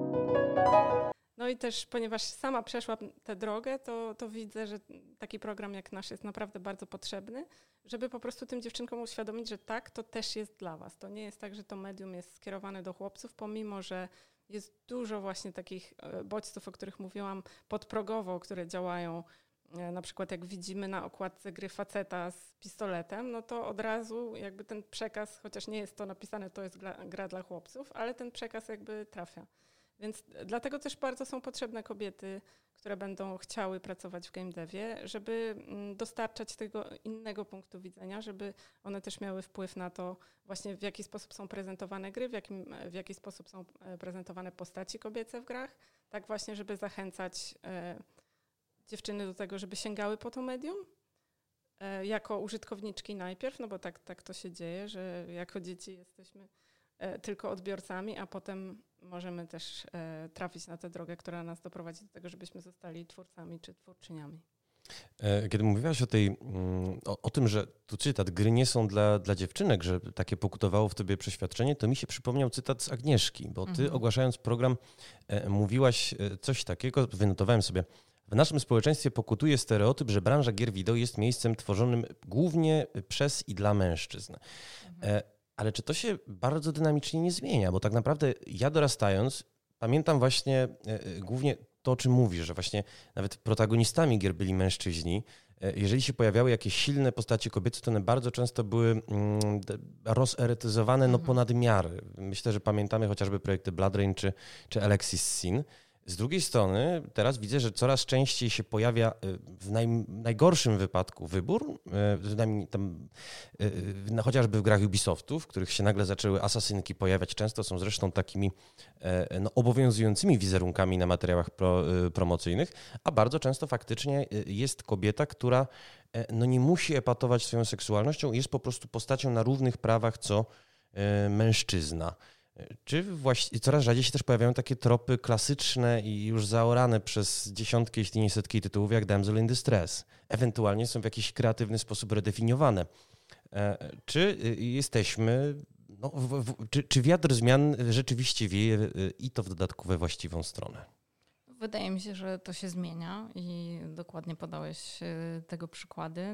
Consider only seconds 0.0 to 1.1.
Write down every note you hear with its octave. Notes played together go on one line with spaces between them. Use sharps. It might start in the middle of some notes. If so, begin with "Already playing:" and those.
Already playing: C#3 F#3 B3 D#4
B4
B4
C#5
C#5 F#5
B5
D#5 G#5
B4